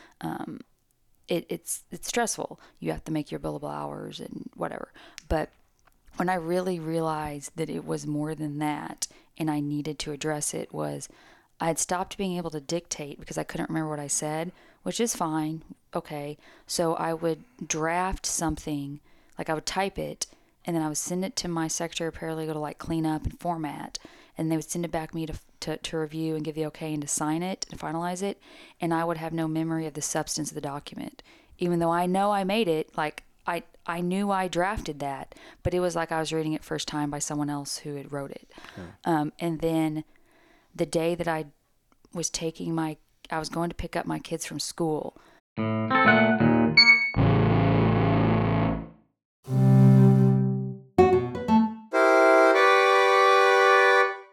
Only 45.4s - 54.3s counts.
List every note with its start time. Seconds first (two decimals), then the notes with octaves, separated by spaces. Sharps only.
45.59 A2
45.91 C4 A4
46.05 A#2 A3 F#5
46.40 D#2 A#2
46.77 A#3 C#7
47.16 A1 C#3
49.49 C3 G3
50.98 F#4
51.13 B2
51.35 B4
51.48 A3
51.93 E4 G4 A#4 C5
52.54 G4 B4 D5 B5 C#6 D6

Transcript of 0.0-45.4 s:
Um, it, it's it's stressful. You have to make your billable hours and whatever. But when I really realized that it was more than that and I needed to address it was I had stopped being able to dictate because I couldn't remember what I said, which is fine. Okay. So I would draft something, like I would type it, and then I would send it to my secretary paralegal to like clean up and format. And they would send it back me to, to, to review and give the okay and to sign it and finalize it. And I would have no memory of the substance of the document. Even though I know I made it, like I I knew I drafted that, but it was like I was reading it first time by someone else who had wrote it. Um, and then the day that I was taking my, I was going to pick up my kids from school,